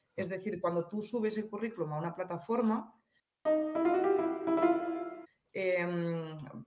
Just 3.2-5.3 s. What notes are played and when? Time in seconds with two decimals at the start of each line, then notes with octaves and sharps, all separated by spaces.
3.45 D#4
3.75 E4
3.85 F4
3.94 F#4
4.04 G4
4.18 E4
4.47 E4
4.57 E4
4.62 F4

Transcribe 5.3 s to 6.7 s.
eh,